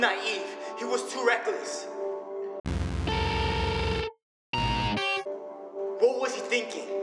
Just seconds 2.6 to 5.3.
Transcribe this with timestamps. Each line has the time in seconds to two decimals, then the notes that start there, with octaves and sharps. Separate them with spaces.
2.65 C2 F2
3.08 A4 A#4
4.54 A1 G#2 B2 A#5
4.97 G4 C#5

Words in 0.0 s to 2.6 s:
naive. He was too reckless.